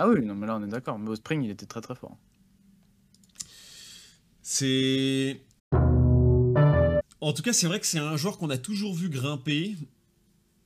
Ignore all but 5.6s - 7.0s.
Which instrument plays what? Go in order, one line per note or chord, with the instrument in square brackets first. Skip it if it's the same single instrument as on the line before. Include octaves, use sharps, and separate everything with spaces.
[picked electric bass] D#1 A#1 D#2 [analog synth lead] B2
[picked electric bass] B2 D3 [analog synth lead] D5
[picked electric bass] E2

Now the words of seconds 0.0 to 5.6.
Ah oui, non mais là on est d'accord, mais au Spring il était très très fort. C'est.